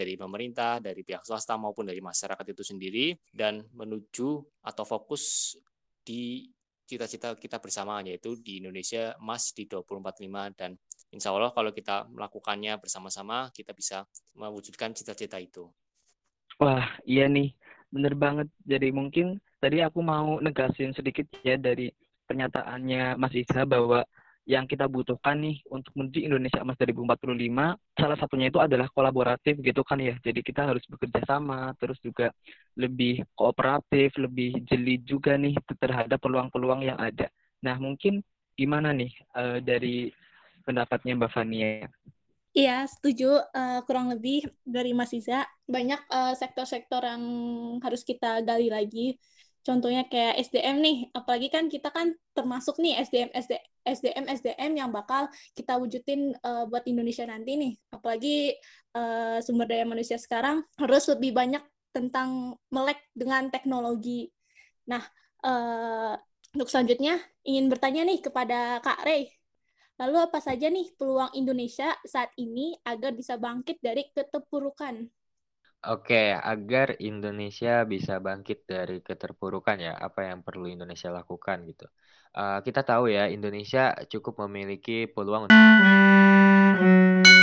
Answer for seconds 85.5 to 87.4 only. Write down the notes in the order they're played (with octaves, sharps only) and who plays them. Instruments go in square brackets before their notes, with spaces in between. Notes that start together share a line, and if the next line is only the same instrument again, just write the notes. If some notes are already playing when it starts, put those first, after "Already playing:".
Already playing: [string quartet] A3 [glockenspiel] F#6 B6 F#7
[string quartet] G3
F#3
[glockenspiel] F#6 C#7 F#7